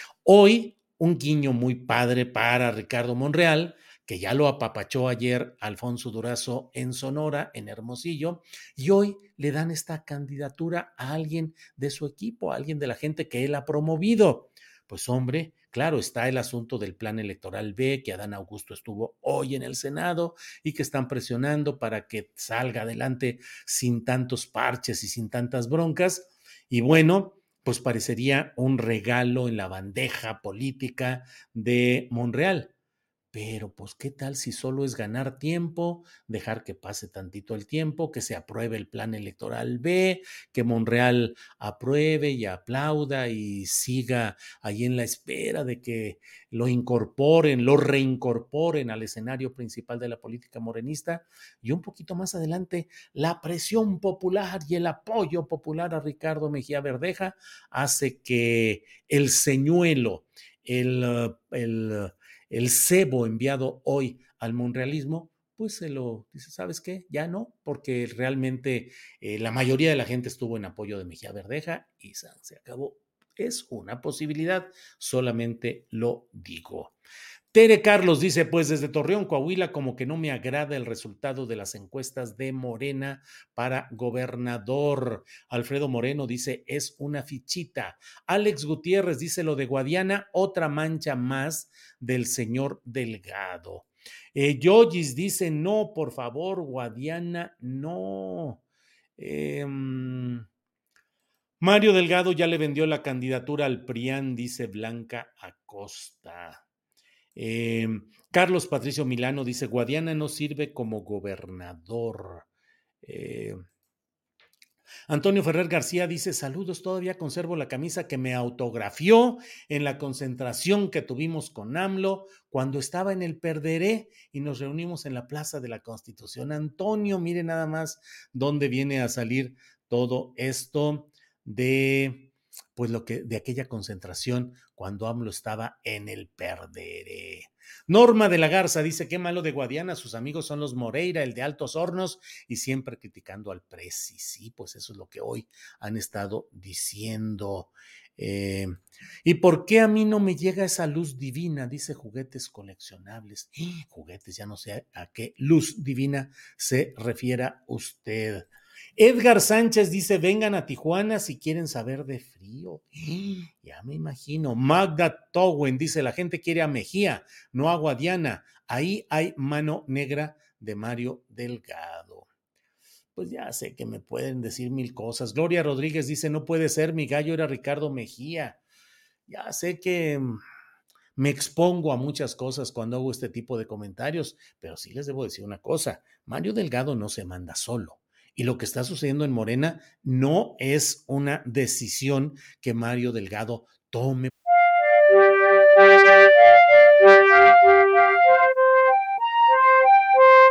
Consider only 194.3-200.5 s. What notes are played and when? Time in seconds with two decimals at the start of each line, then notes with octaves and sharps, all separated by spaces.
194.47 F5
194.79 D5
195.10 G4
195.42 D5
195.73 G4
196.04 D5
196.36 F5
196.68 D5
196.99 G4
197.30 F5
197.62 G4
197.93 F5
198.25 C5
198.55 C5
198.87 G5
199.19 A#5
199.50 C5
199.82 G5
200.14 C5